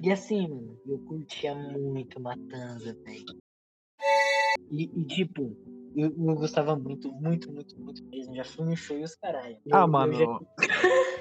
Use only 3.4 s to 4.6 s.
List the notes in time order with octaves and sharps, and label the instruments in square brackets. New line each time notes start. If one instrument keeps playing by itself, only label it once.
[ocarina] C#5 [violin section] A5 B6 C#7